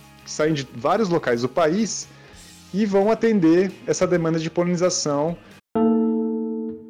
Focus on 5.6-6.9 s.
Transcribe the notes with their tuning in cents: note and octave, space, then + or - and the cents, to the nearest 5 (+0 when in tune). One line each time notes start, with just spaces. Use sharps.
A#3 -30 D#4 +10 A4 +0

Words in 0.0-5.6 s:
que saem de vários locais do país e vão atender essa demanda de polinização